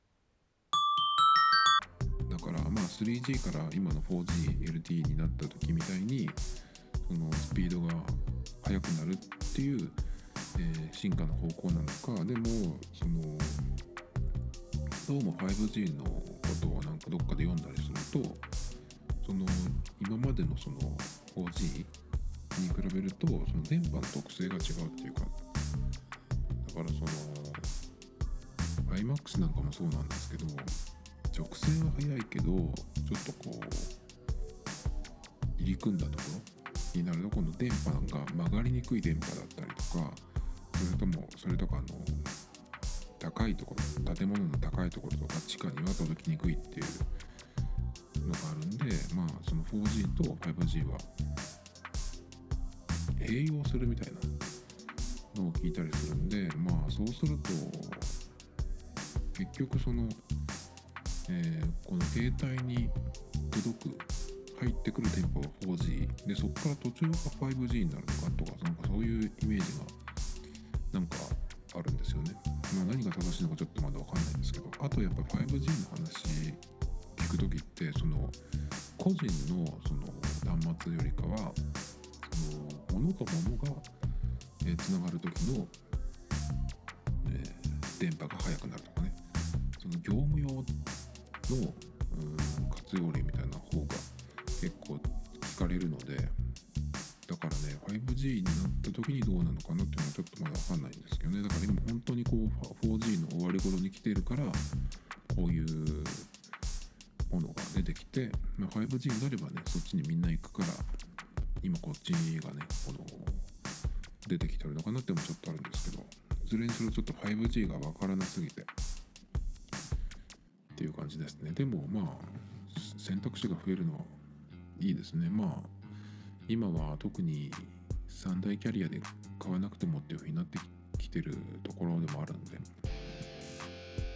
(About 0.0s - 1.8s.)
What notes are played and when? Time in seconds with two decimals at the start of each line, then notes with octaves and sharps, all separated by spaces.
0.73 D6
0.98 G7
1.18 E6
1.36 A#6
1.53 G6
1.66 D6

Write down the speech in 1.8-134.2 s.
だからまあ 3G から今の 4GLTE になった時みたいに そのスピードが速くなるっていう、えー、進化の方向なのか。でもその どうも 5G のことをなんかどっかで読んだりすると その今までのその 4G に比べるとその電波の特性が違うっていうかだからその iMAX なんかもそうなんですけど 直線は速いけどちょっとこう入り組んだところになると今度電波が曲がりにくい電波だったりとかそれともそれとかあの 高いところ建物の高いところとか地下には届きにくいっていうのがあるんでまあその 4G と 5G は 併用するみたいなのを聞いたりするんでまあそうすると結局その、えー、この携帯に届く 入ってくる電波が 4G でそこから途中が 5G になるのかとかなんかそういうイメージが なんかあるんですよね。まあ、何が正しいのかちょっとまだ分かんないんですけどあとやっぱ 5G の話 聞く時ってその個人のその端末よりかはその物と物がつながる時の、え、電波が速くなるとかねその業務用の活用例みたいな方が結構聞かれるので だからね 5G になった時にどうなのかなっていうのはちょっとまだ分かんないんですけどね。だから今本当にこう 4G の終わり頃に来てるから こういう ものが出てきて、まあ、5G になればねそっちにみんな行くから 今こっちがねこの出てきてるのかなってもちょっとあるんですけど いずれにしろちょっと 5G が分からなすぎてっ ていう感じですね。でもまあ選択肢が増えるのはいいですね。まあ今は特に三大キャリアで買わなくてもっていう風になってきてるところでもあるんで、